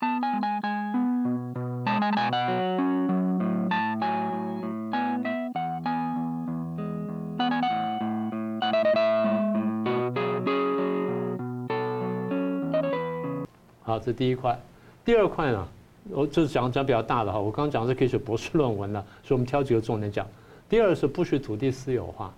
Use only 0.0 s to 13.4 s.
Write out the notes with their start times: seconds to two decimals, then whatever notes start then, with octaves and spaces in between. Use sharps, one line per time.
0.02 B3 A5
0.23 G#5
0.33 G#3
0.43 G#5
0.63 G#3 G#5
0.94 B3
1.25 B2
1.56 B2
1.86 G#3 A5
2.02 G#5
2.13 A5
2.17 B2 G#5
2.33 F#5
2.48 F#3
2.78 C#4
3.09 F#3
3.40 A2
3.71 A2 A5
4.02 F#3 G#5
4.33 A2
4.63 A2
4.93 B3 G#5
5.25 B3 E5
5.55 E2 F#5
5.86 B3 G#5
6.16 E2
6.48 E2
6.78 G#3
7.09 E2
7.39 B3 F#5
7.51 G#5
7.63 F#5
7.70 A2
8.01 A2
8.32 A2
8.62 A2 F#5
8.73 E5
8.85 D#5
8.93 A2 E5
9.24 G#3
9.55 A2
9.86 B2 F#4
10.16 F#3 G#4
10.46 C#4 G#4
10.78 F#3
11.08 B2
11.39 B2
11.70 B2 A4
12.01 F#3
12.31 C#4
12.62 E2
12.74 D#5
12.83 C#5
12.92 E2 B4
13.24 C#3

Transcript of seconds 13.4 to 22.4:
好，这第一块。第二块呢，我就是讲讲比较大的哈，我刚刚讲的是可以写博士论文的，所以我们挑几个重点讲。第二是不许土地私有化。